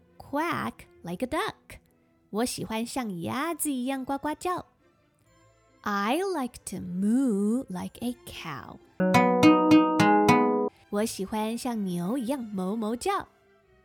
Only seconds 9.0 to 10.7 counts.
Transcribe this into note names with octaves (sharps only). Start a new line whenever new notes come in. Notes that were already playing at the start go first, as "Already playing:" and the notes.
Already playing: F#3 D#4
B3
D#4
D#4
G#3
B3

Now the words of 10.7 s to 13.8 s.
我喜欢像牛一样哞哞叫。